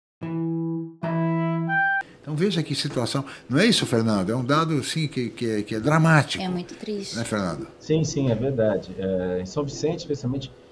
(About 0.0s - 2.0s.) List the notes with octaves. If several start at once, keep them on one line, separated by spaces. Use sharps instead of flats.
E3
E3 E4 A#5
G5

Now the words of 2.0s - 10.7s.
Então veja que situação. Não é isso, Fernando? É um dado sim, que, que, é, que é dramático. É muito triste. Né, Fernando? Sim, sim, é verdade. É, em São Vicente, especialmente